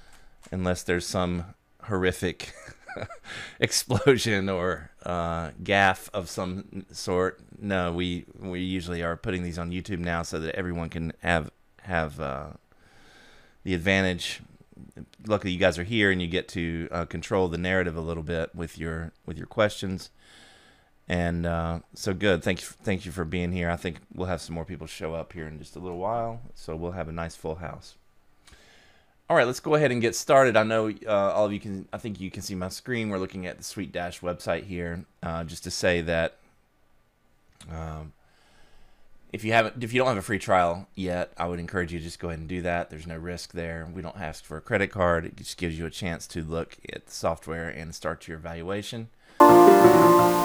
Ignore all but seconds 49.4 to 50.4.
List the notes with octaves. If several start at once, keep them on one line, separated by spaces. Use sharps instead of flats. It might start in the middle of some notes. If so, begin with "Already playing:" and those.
Already playing: A#3 D4 F4
F3
G3
F3
F#3
E3
F3
F3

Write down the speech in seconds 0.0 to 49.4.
unless there's some horrific explosion or uh, gaff of some sort. No, we we usually are putting these on YouTube now so that everyone can have have uh, the advantage luckily you guys are here and you get to uh, control the narrative a little bit with your with your questions and uh, so good. Thank you, thank you for being here. I think we'll have some more people show up here in just a little while, so we'll have a nice full house. All right, let's go ahead and get started. I know uh, all of you can. I think you can see my screen. We're looking at the SuiteDash website here, uh, just to say that um, if you haven't, if you don't have a free trial yet, I would encourage you to just go ahead and do that. There's no risk there. We don't ask for a credit card. It just gives you a chance to look at the software and start your evaluation.